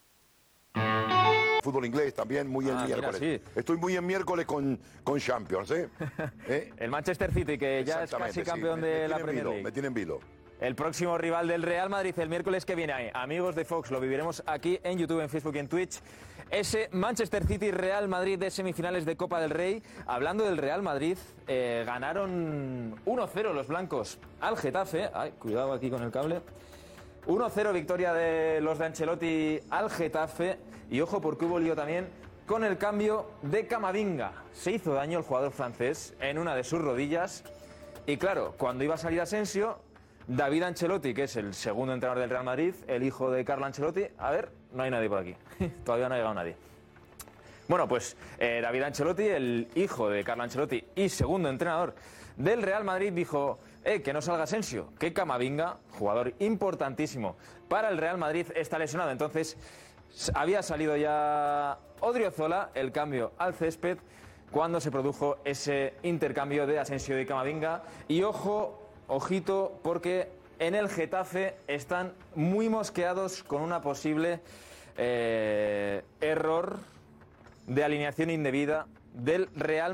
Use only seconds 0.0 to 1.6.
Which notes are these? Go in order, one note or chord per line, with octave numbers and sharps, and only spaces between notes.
A2
F#4
A4